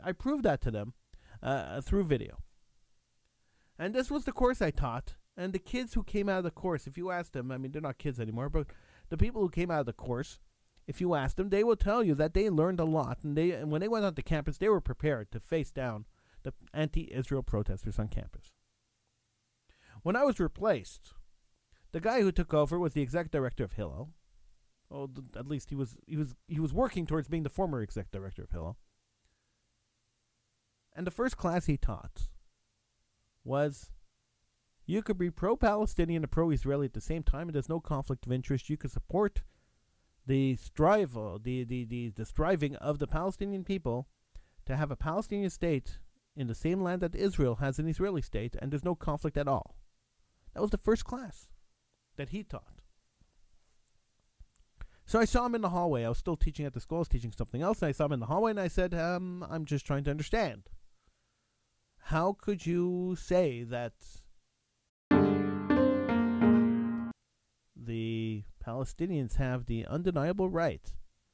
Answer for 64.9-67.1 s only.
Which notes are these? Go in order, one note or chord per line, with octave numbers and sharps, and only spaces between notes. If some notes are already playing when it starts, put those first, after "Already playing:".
G2 D3 G#3 D4
D4
C4
A#3
A#2 G#3 A#3